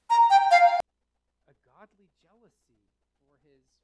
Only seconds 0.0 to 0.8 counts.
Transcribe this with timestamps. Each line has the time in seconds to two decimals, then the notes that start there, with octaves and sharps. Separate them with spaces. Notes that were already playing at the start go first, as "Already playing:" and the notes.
0.10 A#5
0.30 G5
0.51 F5